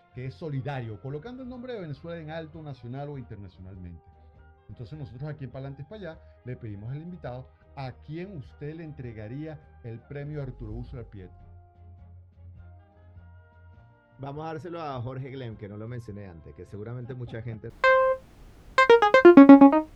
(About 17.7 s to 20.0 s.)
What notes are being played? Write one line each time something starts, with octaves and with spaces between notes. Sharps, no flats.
C5
C5
A#4
G#4
C5
F4
C#4
C#4
C#4
D#4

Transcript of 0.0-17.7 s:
que es solidario, colocando el nombre de Venezuela en alto nacional o internacionalmente. Entonces nosotros aquí en Palantes para allá le pedimos al invitado ¿a quién usted le entregaría el premio Arturo Uslar Pietri? Vamos a dárselo a Jorge Glem, que no lo mencioné antes, que seguramente mucha gente